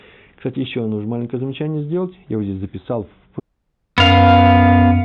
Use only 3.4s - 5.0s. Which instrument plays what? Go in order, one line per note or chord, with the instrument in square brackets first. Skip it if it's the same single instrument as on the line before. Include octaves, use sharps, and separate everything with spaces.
[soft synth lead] F#2 [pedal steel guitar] B3 F5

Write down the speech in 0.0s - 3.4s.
Кстати, еще нужно маленькое замечание сделать. Я вот здесь записал в,